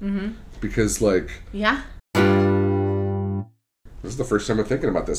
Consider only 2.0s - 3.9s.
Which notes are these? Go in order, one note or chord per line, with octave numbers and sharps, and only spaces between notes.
G2 G3 D4 F4 G4